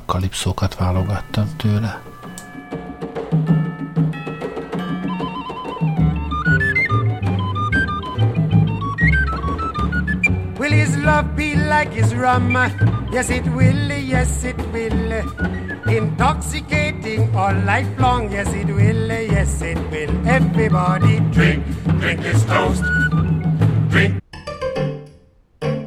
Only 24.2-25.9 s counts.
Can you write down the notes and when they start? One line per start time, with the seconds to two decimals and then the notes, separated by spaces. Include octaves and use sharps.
24.34 A5
24.47 D5
24.62 C5
24.76 D3 G3 C4
25.62 D3 A3 C4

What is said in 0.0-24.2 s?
kalipszókat válogattam tőle. Will his love be like his rum? Yes, it will, yes, it will. Intoxicating all life long. Yes, it will, yes, it will. Everybody drink, drink this toast. Drink